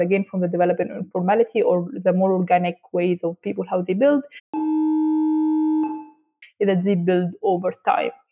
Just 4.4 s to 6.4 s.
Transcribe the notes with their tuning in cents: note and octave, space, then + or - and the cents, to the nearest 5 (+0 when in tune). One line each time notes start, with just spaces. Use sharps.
D#4 +0 A5 -20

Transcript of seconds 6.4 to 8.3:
is that they build over time